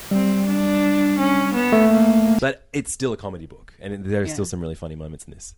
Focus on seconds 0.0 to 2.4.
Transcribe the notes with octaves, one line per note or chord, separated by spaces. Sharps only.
G3 C4
D4
C#4
B3
A3
A#3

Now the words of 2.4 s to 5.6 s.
but it's still a comedy book, and there are Yeah. still some really funny moments in this.